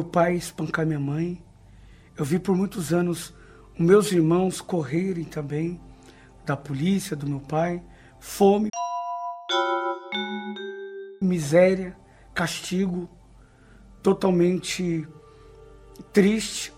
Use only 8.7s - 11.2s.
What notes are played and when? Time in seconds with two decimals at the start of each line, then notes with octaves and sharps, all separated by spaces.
8.73 F5 B5
9.49 F4 F#4 C#5 G5 B5 E6
10.12 G#3 F#4
10.56 G4